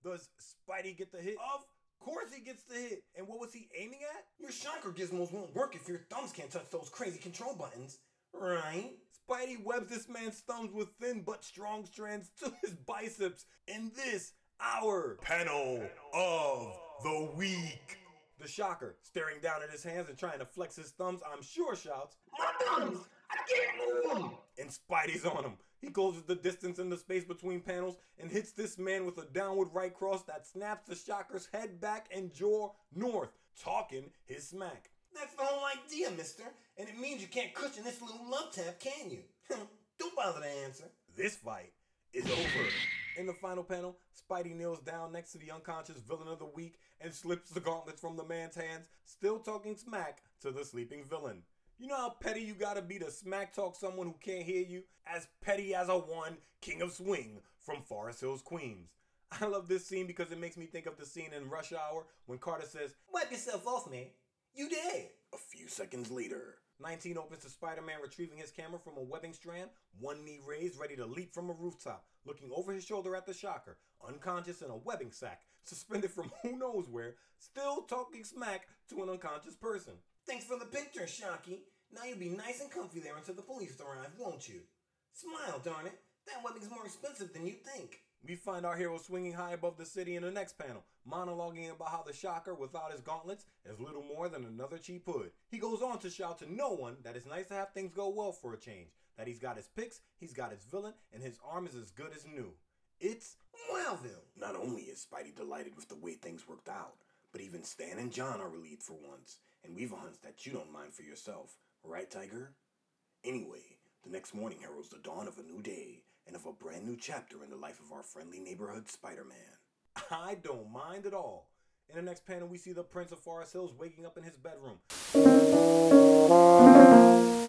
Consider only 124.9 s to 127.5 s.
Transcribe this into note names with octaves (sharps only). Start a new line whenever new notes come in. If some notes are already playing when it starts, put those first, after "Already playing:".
D#3 C#4
C4
C#4
E3 D4
D#3 C#4
F3
B3
C4
C#4
C4
A#3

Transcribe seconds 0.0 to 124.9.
Does Spidey get the hit? Of course he gets the hit. And what was he aiming at? Your shocker gizmos won't work if your thumbs can't touch those crazy control buttons. Right? Spidey webs this man's thumbs with thin but strong strands to his biceps in this our panel of the week. The shocker, staring down at his hands and trying to flex his thumbs, I'm sure shouts, My thumbs, I can't move them. and Spidey's on him. He closes the distance in the space between panels and hits this man with a downward right cross that snaps the shocker's head back and jaw north, talking his smack. That's the whole idea, mister. And it means you can't cushion this little love tap, can you? Don't bother to answer. This fight is over. In the final panel, Spidey kneels down next to the unconscious villain of the week and slips the gauntlets from the man's hands, still talking smack to the sleeping villain. You know how petty you gotta be to smack talk someone who can't hear you? As petty as a one king of swing from Forest Hills, Queens. I love this scene because it makes me think of the scene in Rush Hour when Carter says, Wipe yourself off, man. You did! a few seconds later. 19 opens to Spider Man retrieving his camera from a webbing strand, one knee raised, ready to leap from a rooftop, looking over his shoulder at the shocker, unconscious in a webbing sack, suspended from who knows where, still talking smack to an unconscious person. Thanks for the picture, Shocky. Now you'll be nice and comfy there until the police arrive, won't you? Smile, darn it. That webbing's more expensive than you think. We find our hero swinging high above the city in the next panel, monologuing about how the shocker, without his gauntlets, is little more than another cheap hood. He goes on to shout to no one that it's nice to have things go well for a change, that he's got his picks, he's got his villain, and his arm is as good as new. It's Wellville. Not only is Spidey delighted with the way things worked out, but even Stan and John are relieved for once, and we've a hunch that you don't mind for yourself, right, Tiger? Anyway, the next morning heralds the dawn of a new day and of a brand new chapter in the life of our friendly neighborhood Spider Man. I don't mind at all. In the next panel, we see the Prince of Forest Hills waking up in his bedroom.